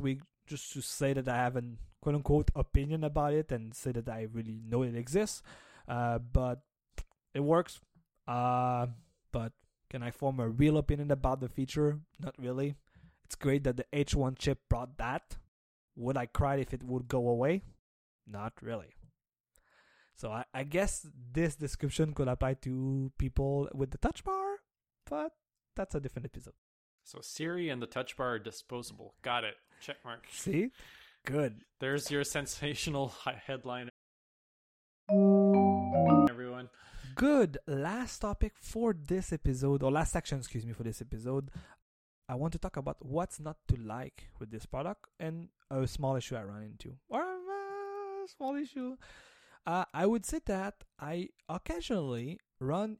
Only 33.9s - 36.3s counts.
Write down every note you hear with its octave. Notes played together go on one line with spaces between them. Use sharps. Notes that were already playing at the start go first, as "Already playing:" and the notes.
G3 D#5
F#2 B3 G5
E3 C#5 D5 F5
A#3 D4 D#4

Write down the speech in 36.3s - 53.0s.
everyone. Good. Last topic for this episode, or last section, excuse me, for this episode. I want to talk about what's not to like with this product and a small issue I run into, or small issue. Uh, I would say that I occasionally run